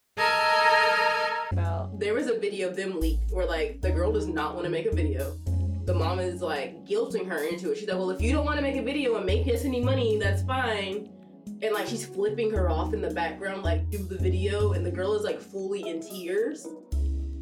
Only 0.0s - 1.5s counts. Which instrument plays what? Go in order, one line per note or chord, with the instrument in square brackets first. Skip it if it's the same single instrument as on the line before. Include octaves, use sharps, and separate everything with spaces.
[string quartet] A4 A#4 D#5 A#5 F6 G#6